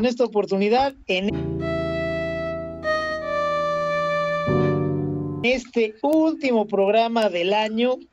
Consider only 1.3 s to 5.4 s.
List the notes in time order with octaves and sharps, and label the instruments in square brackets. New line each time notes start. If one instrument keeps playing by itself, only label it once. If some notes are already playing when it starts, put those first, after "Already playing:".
Already playing: [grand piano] E2 C#3 E3 G3
[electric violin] E5
D#5
D5
[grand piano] G2 D3 F#3 A#3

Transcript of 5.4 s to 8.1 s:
este último programa del año,